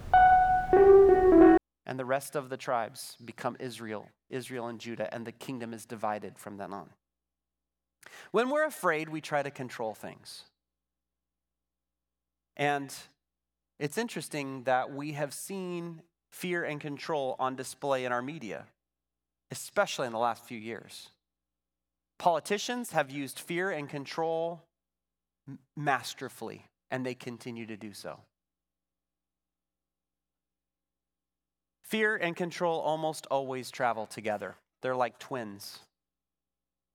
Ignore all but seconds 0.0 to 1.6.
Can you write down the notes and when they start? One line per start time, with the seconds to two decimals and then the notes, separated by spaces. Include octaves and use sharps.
0.14 F#5
0.73 F#4
0.77 G4
1.09 F#4
1.32 E4
1.41 F#4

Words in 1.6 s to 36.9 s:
and the rest of the tribes become Israel, Israel and Judah, and the kingdom is divided from then on. When we're afraid, we try to control things. And it's interesting that we have seen fear and control on display in our media, especially in the last few years. Politicians have used fear and control masterfully, and they continue to do so. Fear and control almost always travel together, they're like twins.